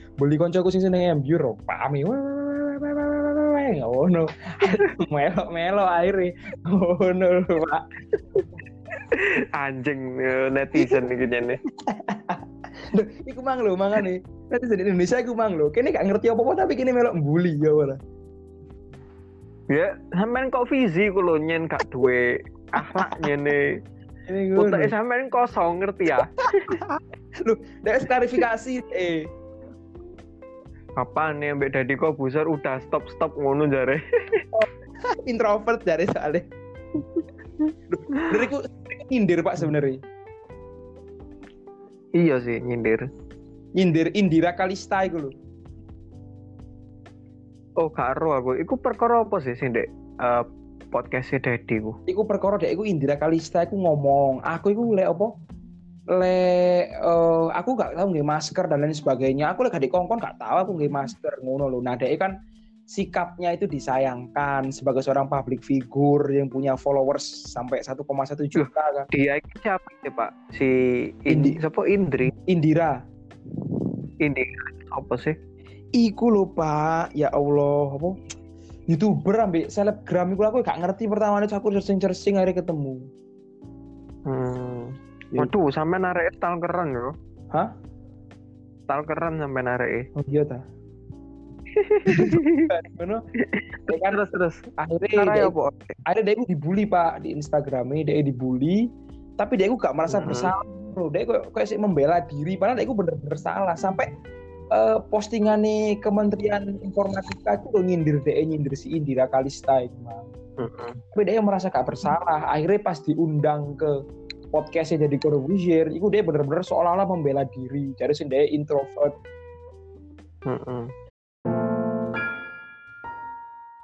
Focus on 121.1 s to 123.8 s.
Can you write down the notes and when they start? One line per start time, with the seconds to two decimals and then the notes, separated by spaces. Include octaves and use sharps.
121.45 A#2 F3 A3
122.14 F6 G#6 D7
123.04 A#5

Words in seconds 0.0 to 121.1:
bully koncoku sing seneng MU ro pahami oh no melo melo akhirnya. Oh no pak. Anjing eh, netizen iki jane. Duh, iku mang lo mangan nih. Nanti di Indonesia iku mang lo kini gak ngerti apa apa tapi kini melok bully ya ora Ya, sampean kok visi ku lho nyen gak duwe akhlak nyene. ini gue Utek sampean kosong ngerti ya? Des klarifikasi eh Apa nih mbak Dadi kok busur udah stop stop ngono jare. introvert dari soalnya dari ku nyindir pak sebenarnya iya sih nyindir. nyindir Indira Kalista iku lho Oh karo aku. Iku perkara apa sih sing dek eh, podcastnya Dadi ku? iku perkara dek iku Indira Kalista iku ngomong aku iku lek apa le eh, aku gak tahu nggih masker dan lain sebagainya aku lek gak dikongkon gak tahu aku nggih masker ngono lho nah kan sikapnya itu disayangkan sebagai seorang public figure yang punya followers sampai 1,1 juta kan Dia iki siapa sih Pak? Si Indi. Indi, siapa Indri? Indira ini apa sih? Iku lho Pak, ya Allah, apa? Youtuber ambek selebgram iku aku gak ngerti pertama aku searching-searching akhirnya ketemu. Hmm. Ya. Waduh, sampai narik stal keren yo. Hah? Stal keren sampai narik. Oh iya ta. Ngono. Ya kan Terus terus. akhirnya dia, ya apa? akhirnya dia dibully Pak di Instagramnya, dia dibully, tapi dia gak merasa Hmm. bersalah. Bro. Dia kok kayak sih membela diri, padahal dia bener-bener salah sampai eh postingan nih Kementerian Informatika itu nyindir dia nyindir si Indira Kalista itu Mang. Mm-mm. tapi dia merasa gak bersalah akhirnya pas diundang ke podcastnya jadi Corbusier itu dia bener-bener seolah-olah membela diri. Jadi dia introvert. Mm-mm.